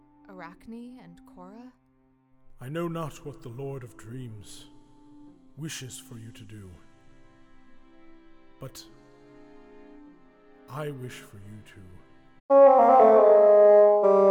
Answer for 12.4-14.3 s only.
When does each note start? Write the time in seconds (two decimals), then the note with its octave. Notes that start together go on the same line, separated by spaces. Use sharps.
12.50 C#4
12.67 C4
12.79 A#3
12.89 C4
13.00 A3
13.18 G#3
14.03 G3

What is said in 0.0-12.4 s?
Arachne and Cora? I know not what the Lord of Dreams wishes for you to do, but I wish for you to